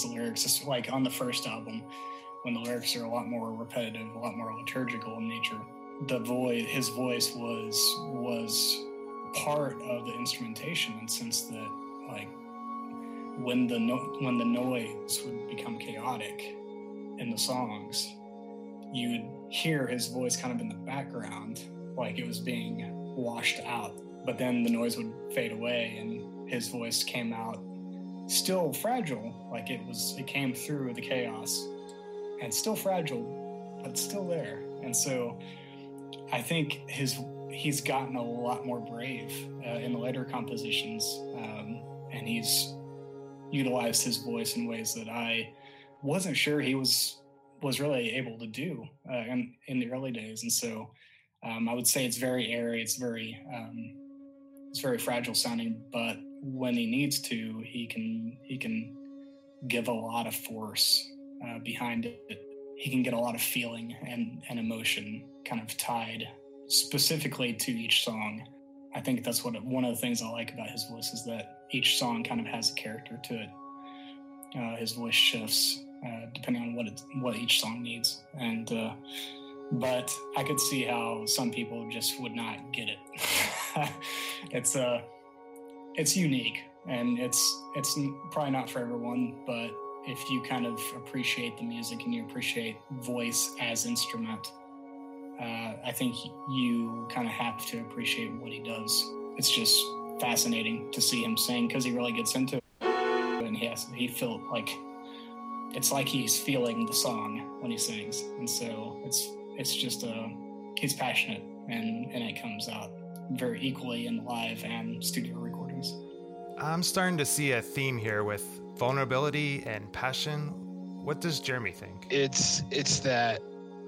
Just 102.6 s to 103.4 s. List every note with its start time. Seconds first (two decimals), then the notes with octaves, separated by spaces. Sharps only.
102.82 B3 F4 F#4 A4